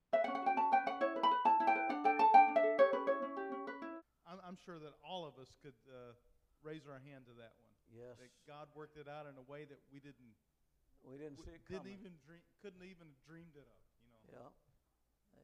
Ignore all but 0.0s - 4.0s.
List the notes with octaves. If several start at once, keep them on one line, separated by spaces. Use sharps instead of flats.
B4 E5
F#5
C#4
F#5
F#4 G5
C#4 A5
B4 G5
C#4 F#5
E4 C#5
B4
B5
B4
E4 A5
E4
G5
B4
D4 F#5
A4 G5
A4 A5
D4 G5
D4
E5
A4
G4 C#5
C#4 B4
E4 C#5
C#4
G4
C#4
B4
E4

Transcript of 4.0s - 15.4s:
I'm, I'm sure that all of us could uh, raise our hand to that one. Yes. That God worked it out in a way that we didn't, We didn't see w- it coming. didn't even dream, couldn't even have dreamed it of. You know. Yeah.